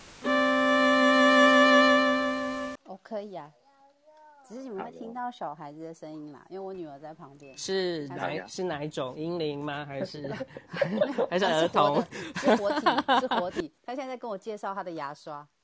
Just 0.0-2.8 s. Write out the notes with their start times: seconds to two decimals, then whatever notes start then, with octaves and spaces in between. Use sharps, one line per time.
0.24 C4 D5